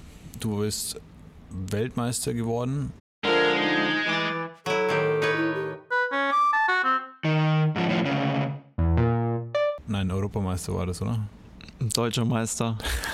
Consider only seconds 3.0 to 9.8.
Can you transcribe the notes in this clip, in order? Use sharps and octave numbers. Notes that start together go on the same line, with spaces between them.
D3 F3 G#3 A#4
D#4
E3 D6 A6
F#3 E4 A4
A2 D#3 G4
D#4 B4 C#5
E4
G4
B4
C#4
D6
A5
F#4
C4
D#3
G#2 F3
A2 F3
D2 C#3
E2
A#2
D5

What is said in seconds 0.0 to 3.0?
du bist Weltmeister geworden.